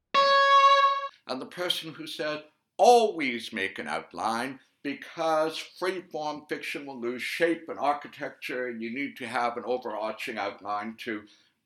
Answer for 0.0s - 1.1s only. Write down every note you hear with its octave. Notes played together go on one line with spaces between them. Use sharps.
C#5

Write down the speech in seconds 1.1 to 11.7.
And the person who says, always make an outline because free-form fiction will lose shape and architecture, and you need to have an overarching outline to